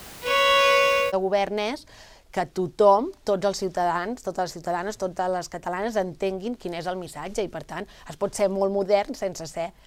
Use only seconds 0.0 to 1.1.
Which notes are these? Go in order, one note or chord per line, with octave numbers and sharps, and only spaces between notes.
B4 C#5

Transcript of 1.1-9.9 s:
de govern és que tothom, tots els ciutadans, totes les ciutadanes, totes les catalanes entenguin quin és el missatge i, per tant, es pot ser molt modern sense ser